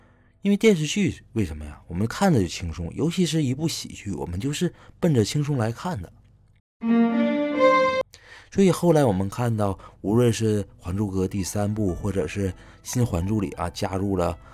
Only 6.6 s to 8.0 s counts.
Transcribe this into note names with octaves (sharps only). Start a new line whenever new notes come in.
A#3
D4
C5